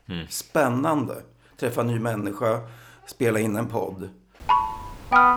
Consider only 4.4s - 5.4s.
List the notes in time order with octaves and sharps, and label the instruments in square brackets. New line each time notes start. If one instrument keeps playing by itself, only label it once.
[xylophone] A5 B5 C#6
[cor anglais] B3 [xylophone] G5 F6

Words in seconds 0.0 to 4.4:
Spännande. Träffa en ny människa. Spela in en podd.